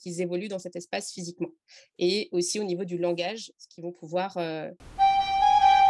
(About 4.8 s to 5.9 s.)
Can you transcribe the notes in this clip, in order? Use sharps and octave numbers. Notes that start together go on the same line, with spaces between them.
G5
G5
G#5
G5